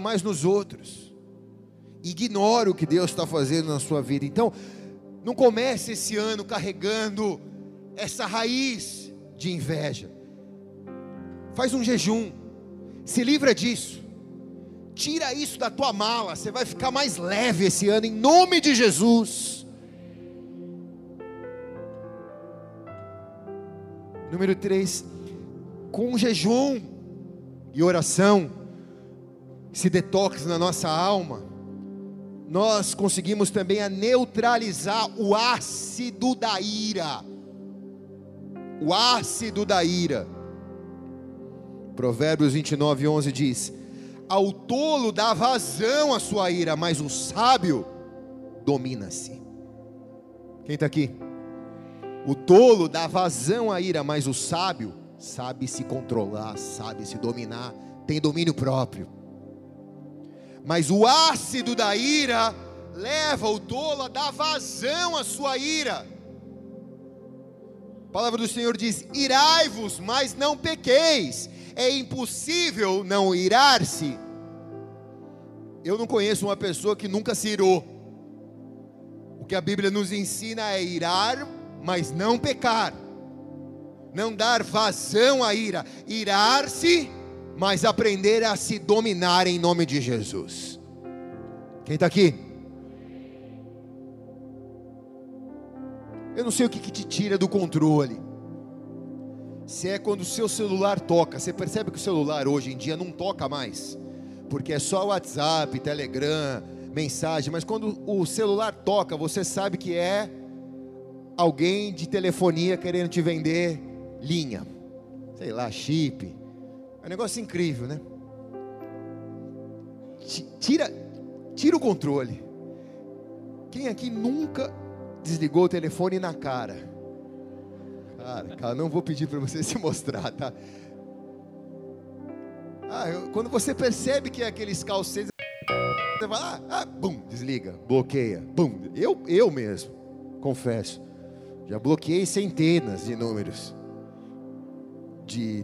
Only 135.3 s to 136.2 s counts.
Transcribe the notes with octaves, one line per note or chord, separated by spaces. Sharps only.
C#5 D#5
B1 C#5 G5 D#6 C#7
B4 E5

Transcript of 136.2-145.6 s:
você vai lá, ah, bum, desliga, bloqueia, bum. Eu, eu mesmo, confesso, já bloqueei centenas de números de